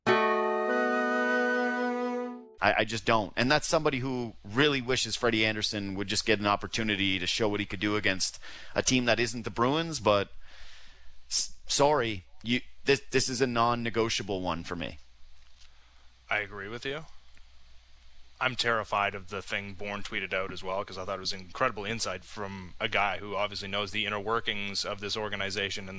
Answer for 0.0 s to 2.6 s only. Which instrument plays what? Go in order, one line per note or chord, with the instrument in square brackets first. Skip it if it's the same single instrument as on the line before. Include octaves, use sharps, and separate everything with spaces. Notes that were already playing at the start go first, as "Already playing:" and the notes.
[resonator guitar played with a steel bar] A3 F#4 [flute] D#5
[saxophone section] B3 [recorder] F#6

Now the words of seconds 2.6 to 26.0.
I, I, just don't. And that's somebody who really wishes Freddie Andersen would just get an opportunity to show what he could do against a team that isn't the Bruins. But sorry, you this this is a non-negotiable one for me. I agree with you. I'm terrified of the thing Bourne tweeted out as well because I thought it was incredible insight from a guy who obviously knows the inner workings of this organization and